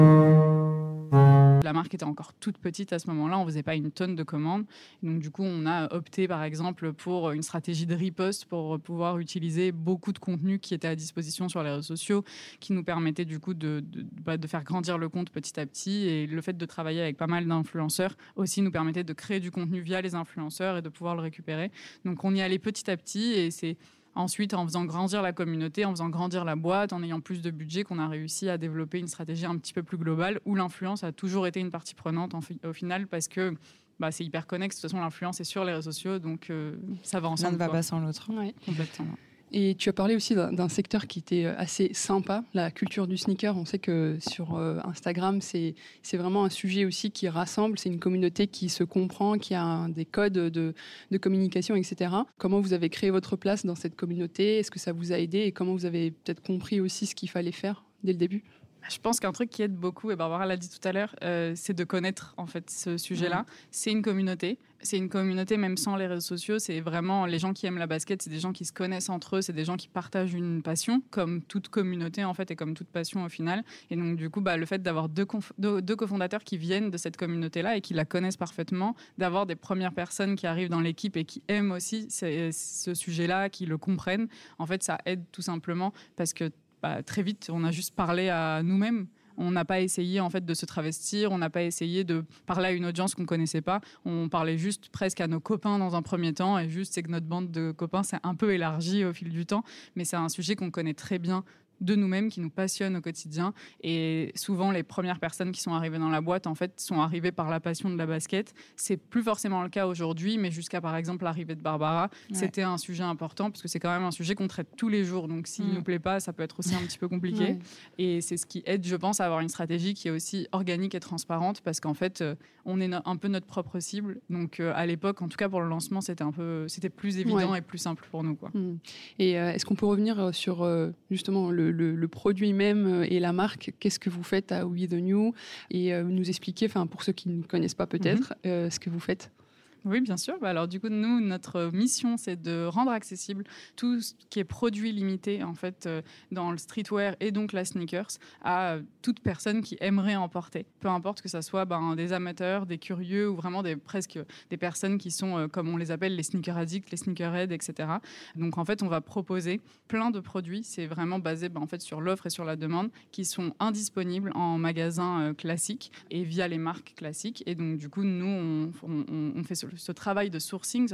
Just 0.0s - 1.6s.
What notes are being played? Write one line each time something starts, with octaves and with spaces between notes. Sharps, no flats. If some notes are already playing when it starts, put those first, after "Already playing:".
Already playing: D#3
C#3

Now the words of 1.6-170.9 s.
La marque était encore toute petite à ce moment-là on faisait pas une tonne de commandes. Donc du coup on a opté par exemple pour une stratégie de riposte pour pouvoir utiliser beaucoup de contenu qui était à disposition sur les réseaux sociaux, qui nous permettait du coup de, bah, de faire grandir le compte petit à petit. Et le fait de travailler avec pas mal d'influenceurs aussi nous permettait de créer du contenu via les influenceurs et de pouvoir le récupérer. Donc on y allait petit à petit et c'est Ensuite, en faisant grandir la communauté, en faisant grandir la boîte, en ayant plus de budget, qu'on a réussi à développer une stratégie un petit peu plus globale où l'influence a toujours été une partie prenante en, au final parce que bah, c'est hyper connexe. De toute façon, l'influence est sur les réseaux sociaux, donc euh, ça va ensemble. L'un ne va pas sans l'autre. Ouais. Complètement. Et tu as parlé aussi d'un secteur qui était euh, assez sympa, la culture du sneaker. On sait que sur euh, Instagram, c'est vraiment un sujet aussi qui rassemble. C'est une communauté qui se comprend, qui a des codes de, de, communication, etc. Comment vous avez créé votre place dans cette communauté? Est-ce que ça vous a aidé? Et comment vous avez peut-être compris aussi ce qu'il fallait faire dès le début? Je pense qu'un truc qui aide beaucoup, et Barbara l'a dit tout à l'heure, euh, c'est de connaître en fait ce sujet-là. Mmh. C'est une communauté. C'est une communauté même sans les réseaux sociaux. C'est vraiment les gens qui aiment la basket. C'est des gens qui se connaissent entre eux. C'est des gens qui partagent une passion, comme toute communauté en fait et comme toute passion au final. Et donc du coup, bah, le fait d'avoir deux, deux, deux, cofondateurs qui viennent de cette communauté-là et qui la connaissent parfaitement, d'avoir des premières personnes qui arrivent dans l'équipe et qui aiment aussi ce sujet-là, qui le comprennent, en fait, ça aide tout simplement parce que bah, très vite, on a juste parlé à nous-mêmes. On n'a pas essayé en fait de se travestir, on n'a pas essayé de parler à une audience qu'on connaissait pas. On parlait juste presque à nos copains dans un premier temps et juste c'est que notre bande de copains s'est un peu élargie au fil du temps, mais c'est un sujet qu'on connaît très bien de nous-mêmes qui nous passionnent au quotidien. Et souvent, les premières personnes qui sont arrivées dans la boîte, en fait, sont arrivées par la passion de la basket. C'est plus forcément le cas aujourd'hui, mais jusqu'à, par exemple, l'arrivée de Barbara, ouais. c'était un sujet important parce que c'est quand même un sujet qu'on traite tous les jours. Donc, s'il ne mm. nous plaît pas, ça peut être aussi un petit peu compliqué. Ouais. Et c'est ce qui aide, je pense, à avoir une stratégie qui est aussi organique et transparente parce qu'en fait, euh, on est un peu notre propre cible. Donc, euh, à l'époque, en tout cas pour le lancement, c'était un peu, c'était plus évident ouais. et plus simple pour nous, quoi. Mm. Et euh, est-ce qu'on peut revenir sur euh, justement le le, le, produit même euh, et la marque, qu'est-ce que vous faites à We The New? Et euh, nous expliquer, enfin pour ceux qui ne connaissent pas peut-être, mm -hmm. euh, ce que vous faites. Oui, bien sûr. Bah, alors du coup, nous, notre mission, c'est de rendre accessible tout ce qui est produit limité en fait euh, dans le streetwear et donc la sneakers à toute personne qui aimerait en porter. Peu importe que ça soit ben, des amateurs, des curieux ou vraiment des presque des personnes qui sont euh, comme on les appelle les sneaker addicts, les sneakerheads, etc. Donc en fait, on va proposer plein de produits. C'est vraiment basé ben, en fait sur l'offre et sur la demande qui sont indisponibles en magasin euh, classique et via les marques classiques. Et donc du coup, nous, on, on, on fait ce ce travail de sourcing, ce